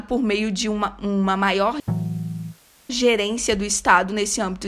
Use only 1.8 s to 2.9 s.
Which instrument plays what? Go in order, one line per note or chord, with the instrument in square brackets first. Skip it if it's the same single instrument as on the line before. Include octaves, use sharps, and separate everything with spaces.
[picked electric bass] A2 E3 F#3